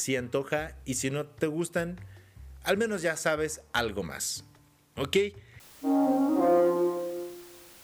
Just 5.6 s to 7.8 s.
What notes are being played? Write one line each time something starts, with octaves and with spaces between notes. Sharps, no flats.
D#3 C#4
C4
C#4
D#4
F#3
F3 F4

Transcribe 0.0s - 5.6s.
sí antoja, y si no te gustan, al menos ya sabes algo más. ¿Ok?